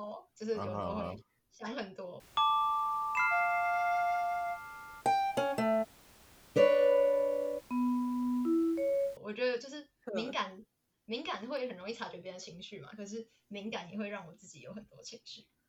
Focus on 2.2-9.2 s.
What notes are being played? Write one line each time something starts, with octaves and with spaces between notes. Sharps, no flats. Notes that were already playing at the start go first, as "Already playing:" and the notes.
A5 D6
B5 F6 C7 E7
F5
G5
C#4
A3
D4 B4 C#5 D5
B3
E4
C#5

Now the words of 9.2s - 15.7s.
我觉得就是敏感，敏感会很容易察觉别人情绪嘛，可是敏感也会让我自己有很多情绪。